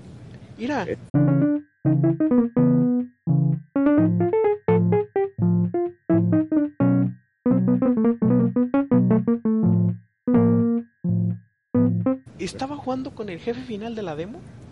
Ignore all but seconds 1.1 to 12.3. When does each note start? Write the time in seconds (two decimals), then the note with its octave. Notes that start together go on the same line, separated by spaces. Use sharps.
1.14 C#3 E3 D4
1.28 C#4
1.42 D4
1.85 C#3 E3 D#4
2.04 E4
2.20 D#4
2.31 B3
2.38 A#3
2.56 C#3 E3 B3
3.27 C#3 E3
3.76 C#4
3.86 D4
3.97 A2 F3 D#4
4.20 F4
4.33 A4
4.44 G#4
4.68 A2 F3 A4
4.92 G#4
5.16 G4
5.38 A2 F3
5.74 F4
6.10 A2 F3 E4
6.32 D#4
6.52 D#4
6.57 D4
6.80 B2 F#3 C#4
7.46 B3
7.51 B2 F#3 C4
7.68 B3
7.82 C4
7.86 B3
7.97 A3
8.05 A#3
8.22 F#3 A3
8.25 B2
8.30 B3
8.40 A#3
8.56 B3
8.74 C#4
8.92 B2 F#3 B3
9.11 A3
9.27 A#3
9.45 A3
9.63 A2 F3
10.27 B3
10.34 A2 F3 A#3
11.05 A2 F3
11.75 A2 F3 B3
12.06 C4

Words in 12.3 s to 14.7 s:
estaba jugando con el jefe final de la demo.